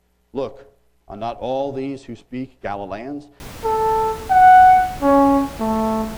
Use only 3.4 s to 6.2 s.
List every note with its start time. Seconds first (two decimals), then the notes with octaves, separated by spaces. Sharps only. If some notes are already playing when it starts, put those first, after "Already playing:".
3.64 A4
4.31 F#5
5.02 C#4
5.60 A3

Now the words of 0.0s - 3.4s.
Look, are not all these who speak Galileans?